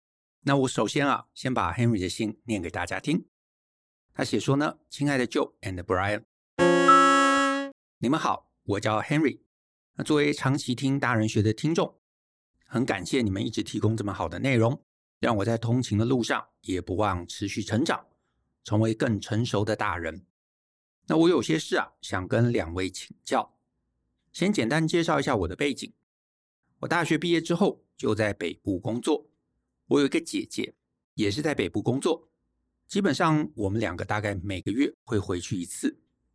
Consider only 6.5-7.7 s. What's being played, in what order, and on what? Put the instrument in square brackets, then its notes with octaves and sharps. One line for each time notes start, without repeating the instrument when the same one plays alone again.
[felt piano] F3 [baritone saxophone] C#4
[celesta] E6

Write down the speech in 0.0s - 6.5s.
那我首先啊，先把 Henry 的信念给大家听。他写说呢：“亲爱的 Joe and Brian，